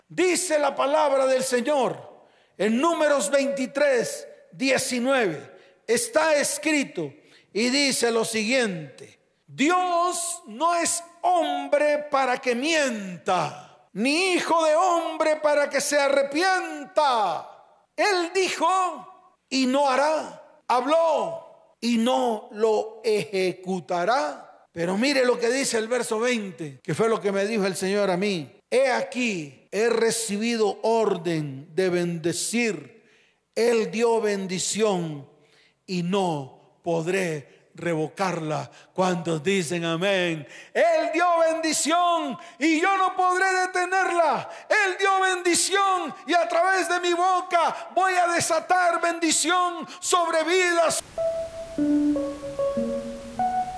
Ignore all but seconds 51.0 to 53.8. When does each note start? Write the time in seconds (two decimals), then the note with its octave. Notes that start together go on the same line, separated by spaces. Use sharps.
51.18 E5
51.78 D4
52.16 C#5
52.59 C#5
52.77 A#3
53.39 F#5